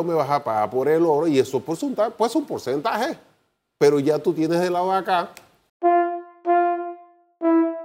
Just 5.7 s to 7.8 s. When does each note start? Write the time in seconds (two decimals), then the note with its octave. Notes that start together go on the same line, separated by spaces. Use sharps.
5.83 F4
6.47 F4
7.42 E4